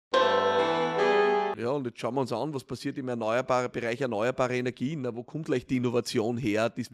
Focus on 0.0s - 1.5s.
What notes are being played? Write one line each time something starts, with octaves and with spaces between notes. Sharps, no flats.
G2 A3 B3 C5
E3
G3 G#4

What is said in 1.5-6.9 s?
Mhm. Ja, und jetzt schauen wir uns an, was passiert im erneuerbaren Bereich erneuerbare Energien. Na, wo kommt gleich die Innovation her, die es mhm.